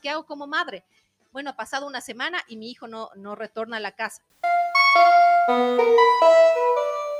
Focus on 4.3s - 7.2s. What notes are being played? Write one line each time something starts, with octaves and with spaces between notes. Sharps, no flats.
F5
C#6
F5
B3
A#4
B5
E5
B4
D5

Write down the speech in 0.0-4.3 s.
¿Qué hago como madre? Bueno, ha pasado una semana y mi hijo no, no retorna a la casa.